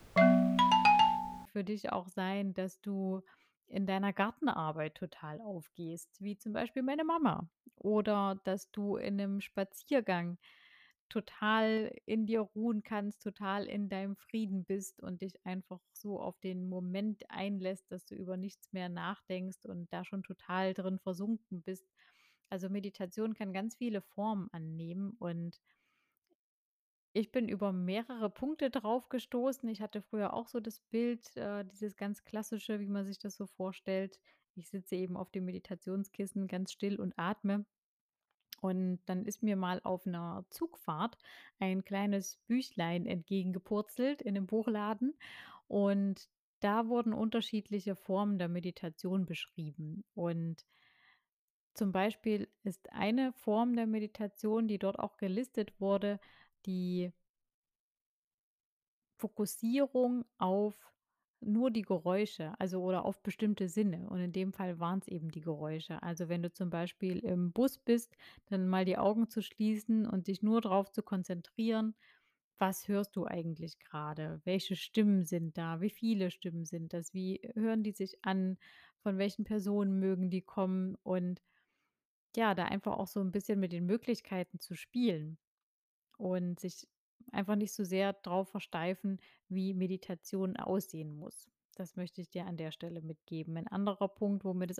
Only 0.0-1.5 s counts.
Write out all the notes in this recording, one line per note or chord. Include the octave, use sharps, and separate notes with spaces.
F#3 B3 E5
B5
A5
G#5
A5